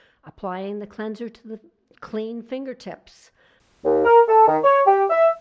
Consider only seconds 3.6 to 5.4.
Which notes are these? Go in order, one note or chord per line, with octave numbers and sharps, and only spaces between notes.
D#2
A#4
A4
D#3
C#5
G4
E5